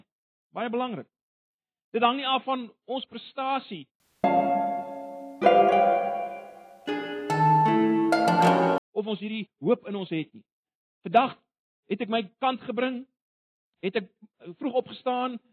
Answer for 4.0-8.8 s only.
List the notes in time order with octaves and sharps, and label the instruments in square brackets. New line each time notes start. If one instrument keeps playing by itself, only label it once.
[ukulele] C#4 F5 A5
G4 B4 C5 F5
C#5 G5
[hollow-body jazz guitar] D4 G#4
[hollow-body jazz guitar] D#3 [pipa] A4
[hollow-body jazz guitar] A3 E4
[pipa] F5
[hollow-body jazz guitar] F3 [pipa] D4
[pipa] G3 G#3 C#4 [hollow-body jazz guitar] F#4 A#4